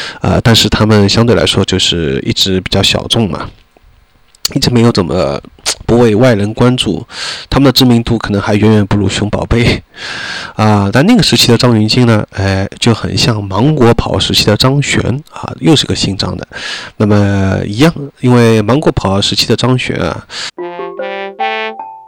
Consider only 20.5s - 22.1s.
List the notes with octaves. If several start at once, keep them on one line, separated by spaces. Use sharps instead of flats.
F3 F4
G4
G3 C5
A3 G5
A5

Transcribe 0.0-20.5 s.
呃，但是他们相对来说就是一直比较小众嘛，一直没有怎么。不为外人关注，他们的知名度可能还远远不如熊宝贝，啊！但那个时期的张芸京呢，哎，就很像芒果跑时期的张悬啊，又是个姓张的。那么一样，因为芒果跑时期的张悬啊，